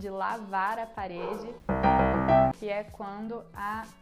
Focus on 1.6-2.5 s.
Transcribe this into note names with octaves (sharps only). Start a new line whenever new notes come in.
C2
C2 G5 A#5
C2
C2
C3 E5 G5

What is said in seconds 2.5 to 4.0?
que é quando a